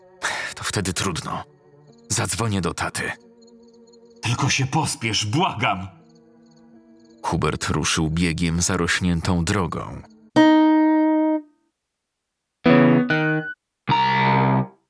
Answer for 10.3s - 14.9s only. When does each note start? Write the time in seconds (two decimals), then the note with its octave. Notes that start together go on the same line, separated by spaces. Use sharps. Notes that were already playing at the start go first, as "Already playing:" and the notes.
10.36 D#4
12.66 C#3 E3 B3 C#5
13.10 D#3 F#6
13.89 C2 A#5